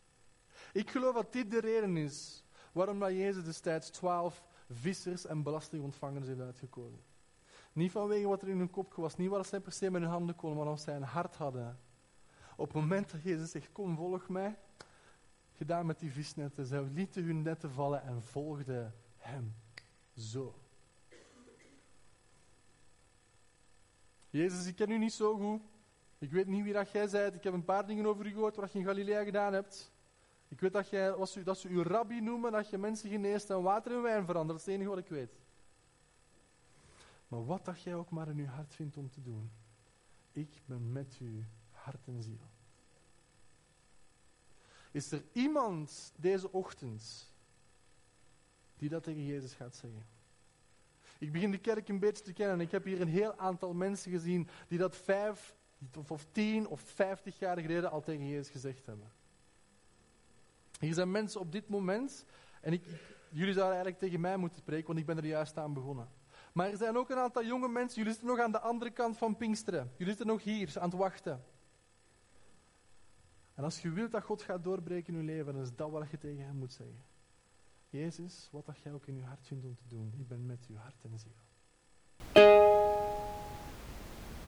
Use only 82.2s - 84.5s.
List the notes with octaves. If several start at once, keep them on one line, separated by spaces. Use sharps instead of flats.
G#4 D#5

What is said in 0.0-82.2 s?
Ik geloof dat dit de reden is waarom dat Jezus destijds twaalf vissers en belastingontvangers heeft uitgekozen. Niet vanwege wat er in hun kop was, niet wat zij per se met hun handen konden, maar omdat zij een hart hadden. Op het moment dat Jezus zegt, kom volg mij, gedaan met die visnetten, zij lieten hun netten vallen en volgden hem. Zo. Jezus, ik ken u niet zo goed. Ik weet niet wie dat jij bent. Ik heb een paar dingen over u gehoord wat je in Galilea gedaan hebt. Ik weet dat, jij, dat ze u rabbi noemen, dat je mensen geneest en water in wijn verandert. Dat is het enige wat ik weet. Maar wat dat jij ook maar in uw hart vindt om te doen, ik ben met u hart en ziel. Is er iemand deze ochtend die dat tegen Jezus gaat zeggen? Ik begin de kerk een beetje te kennen. Ik heb hier een heel aantal mensen gezien die dat vijf of, tien of vijftig jaar geleden al tegen Jezus gezegd hebben. Hier zijn mensen op dit moment, en ik, jullie zouden eigenlijk tegen mij moeten spreken, want ik ben er juist aan begonnen. Maar er zijn ook een aantal jonge mensen, jullie zitten nog aan de andere kant van Pinksteren. Jullie zitten nog hier aan het wachten. En als je wilt dat God gaat doorbreken in je leven, dan is dat wat je tegen hem moet zeggen. Jezus, wat dat jij ook in je hart vindt om te doen, ik ben met je hart en ziel.